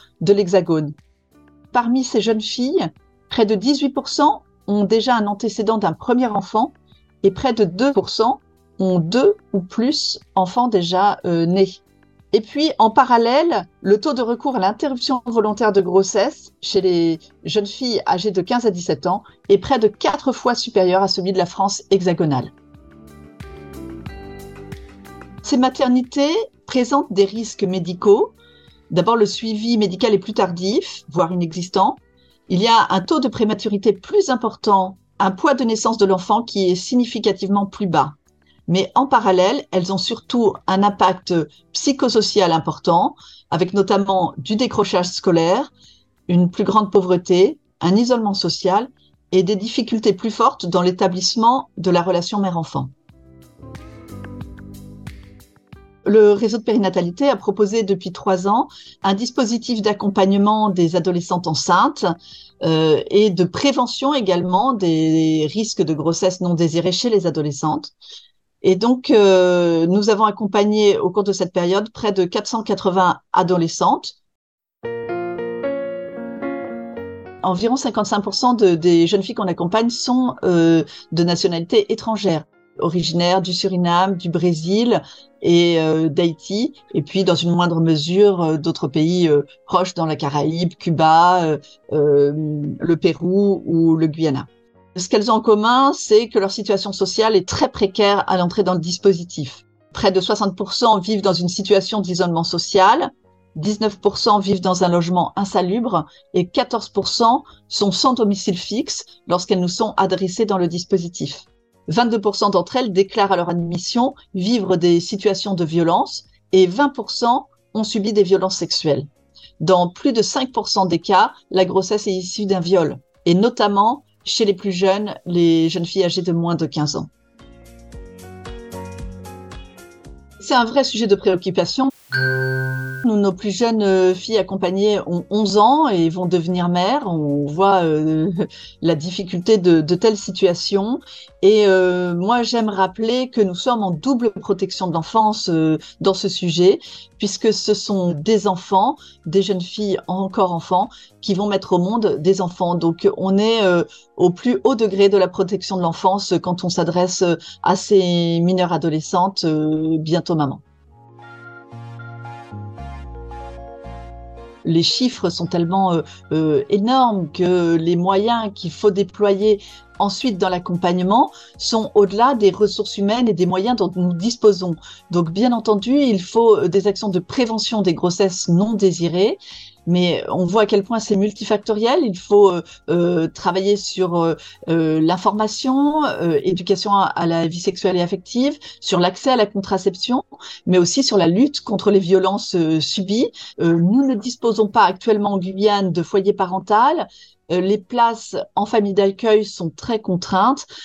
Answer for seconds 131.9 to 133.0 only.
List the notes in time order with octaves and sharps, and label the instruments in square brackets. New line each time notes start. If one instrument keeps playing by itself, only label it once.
[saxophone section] C3 [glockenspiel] F#6 G6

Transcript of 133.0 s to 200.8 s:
Nous, nos plus jeunes euh, filles accompagnées ont 11 ans et vont devenir mères. On voit euh, la difficulté de, telles situations. Et euh, moi, j'aime rappeler que nous sommes en double protection de l'enfance dans ce sujet, puisque ce sont des enfants, des jeunes filles encore enfants, qui vont mettre au monde des enfants. Donc, on est au plus haut degré de la protection de l'enfance quand on s'adresse à ces mineurs adolescentes, bientôt maman. Les chiffres sont tellement euh, euh, énormes que les moyens qu'il faut déployer ensuite dans l'accompagnement sont au-delà des ressources humaines et des moyens dont nous disposons. Donc bien entendu, il faut euh, des actions de prévention des grossesses non désirées mais on voit à quel point c'est multifactoriel. Il faut euh, euh travailler sur euh, euh l'information, euh, éducation à, la vie sexuelle et affective, sur l'accès à la contraception, mais aussi sur la lutte contre les violences subies. nous ne disposons pas actuellement en Guyane de foyer parental les places en famille d'accueil sont très contraintes